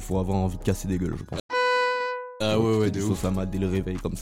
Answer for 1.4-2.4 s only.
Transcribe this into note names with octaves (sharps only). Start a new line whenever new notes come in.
B4